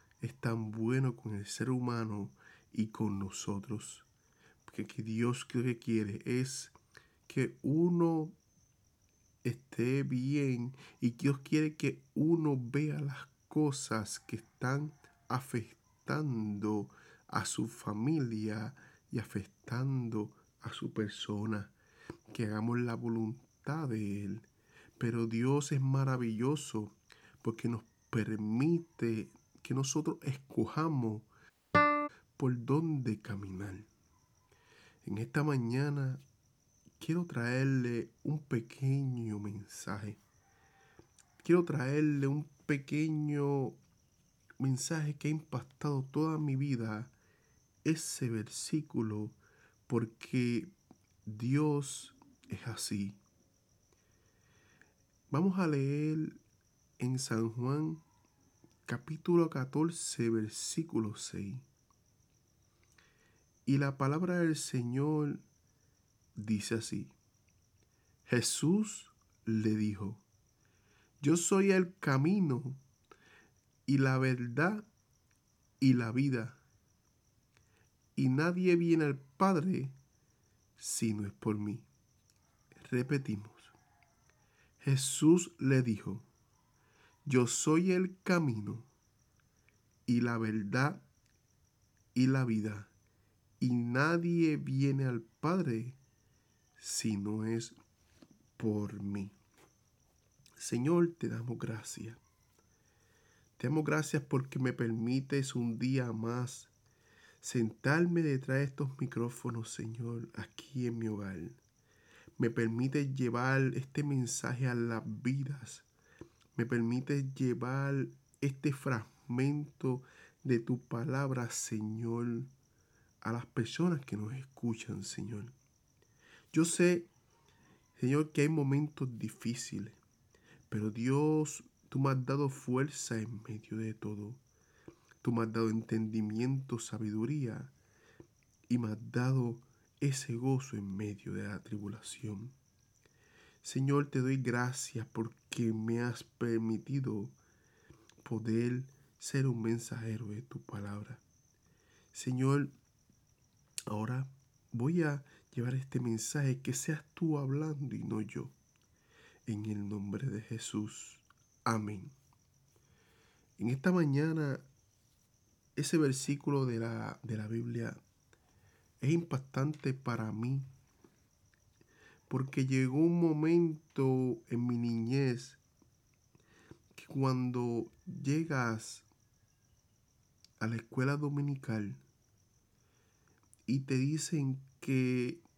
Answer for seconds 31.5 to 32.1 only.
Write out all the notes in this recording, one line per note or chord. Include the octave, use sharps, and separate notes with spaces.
D4